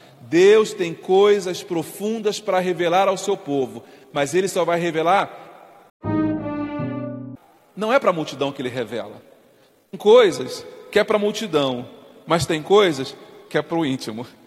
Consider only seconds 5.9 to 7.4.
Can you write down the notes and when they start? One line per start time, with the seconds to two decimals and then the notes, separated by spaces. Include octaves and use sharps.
6.04 A1 G#2 E3 G3 D#4
6.42 D4
6.79 B2 G#3 C#4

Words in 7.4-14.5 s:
não é para a multidão que ele revela. Tem coisas que é para a multidão, mas tem coisas que é para o íntimo.